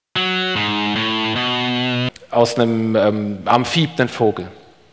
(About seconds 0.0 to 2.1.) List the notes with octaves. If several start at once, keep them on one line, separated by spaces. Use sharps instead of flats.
F#3
G#2
A2
B2